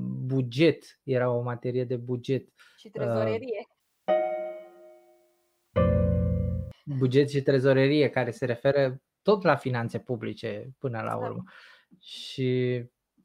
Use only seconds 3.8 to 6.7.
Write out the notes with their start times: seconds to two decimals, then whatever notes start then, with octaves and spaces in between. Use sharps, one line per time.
4.08 F4 D#5 F#5
5.76 B1 F2 A2 B4 C5 D5